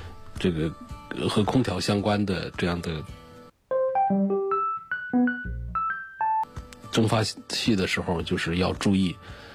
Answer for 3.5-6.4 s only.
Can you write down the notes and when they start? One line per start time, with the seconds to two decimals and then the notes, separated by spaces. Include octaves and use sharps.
3.71 C5
3.95 G5
4.10 G3
4.30 G4
4.51 E6
4.91 F#6
5.14 B3
5.27 F#6
5.45 A#1
5.75 E6
5.90 G6
6.21 A5